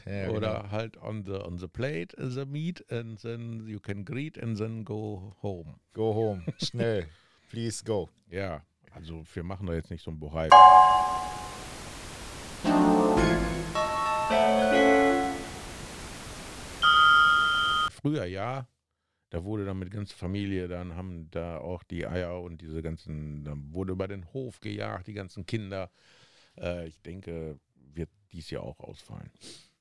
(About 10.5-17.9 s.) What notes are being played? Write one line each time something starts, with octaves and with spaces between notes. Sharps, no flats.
D5 F#5 G#5 C6
F3 F#3 A3 C4 D4 D#4
G#1 E3 F4 G#6 C#7
D#5 A5 C#6 E6
A5
A3 C5 C#5 E5 F#5
C#5 F#6
C#4 F4 A4 F5 F#5 B6
D#6 F6 G7